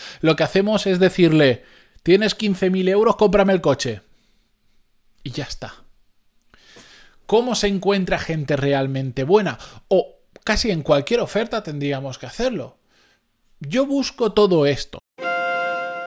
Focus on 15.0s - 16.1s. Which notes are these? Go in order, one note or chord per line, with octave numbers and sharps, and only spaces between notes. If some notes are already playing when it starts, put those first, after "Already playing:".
C5 F5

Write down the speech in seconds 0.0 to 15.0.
lo que hacemos es decirle, tienes 15.000 euros, cómprame el coche. Y ya está. ¿Cómo se encuentra gente realmente buena? O casi en cualquier oferta tendríamos que hacerlo. Yo busco todo esto.